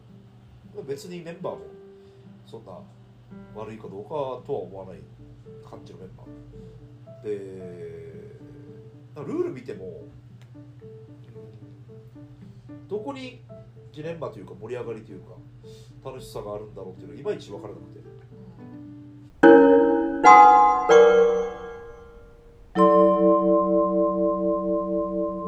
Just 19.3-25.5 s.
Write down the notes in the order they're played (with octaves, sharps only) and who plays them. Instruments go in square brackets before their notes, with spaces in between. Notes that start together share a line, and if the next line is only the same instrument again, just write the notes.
[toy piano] C#4 D4 E4 A#4 C#5
D#4 B4 F#5 G#5 C6 D#6
A#4 B4 D5 G5 C#6 D6
[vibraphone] F#3 E4 A4 D5 C6